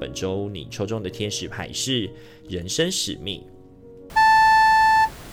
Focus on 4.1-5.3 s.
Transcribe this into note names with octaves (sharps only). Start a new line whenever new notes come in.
A5